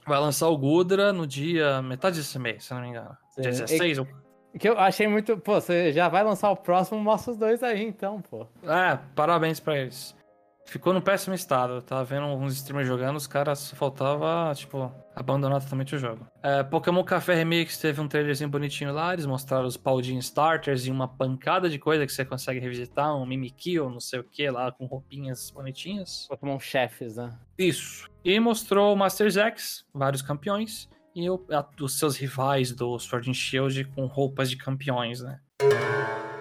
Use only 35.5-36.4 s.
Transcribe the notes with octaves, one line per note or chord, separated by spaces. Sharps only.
C#3
A#2
A2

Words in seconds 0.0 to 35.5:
Vai lançar o Gudra no dia. metade desse mês, se não me engano. Sim. Dia 16 ou. Que eu achei muito. Pô, você já vai lançar o próximo, mostra os dois aí então, pô. É, parabéns pra eles. Ficou no péssimo estado. Eu tava vendo uns streamers jogando, os caras só faltava, tipo, abandonar totalmente o jogo. É, Pokémon Café Remix teve um trailerzinho bonitinho lá. Eles mostraram os Paudin Starters e uma pancada de coisa que você consegue revisitar. Um Mimikyu, não sei o que lá, com roupinhas bonitinhas. Pokémon chefes, né? Isso. E mostrou o Masters X, vários campeões. E o- a- os seus rivais do Sword and Shield com roupas de campeões, né?